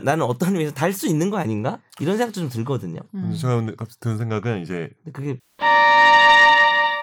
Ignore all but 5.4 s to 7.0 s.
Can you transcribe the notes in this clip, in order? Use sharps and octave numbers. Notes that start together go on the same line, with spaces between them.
D5 A#5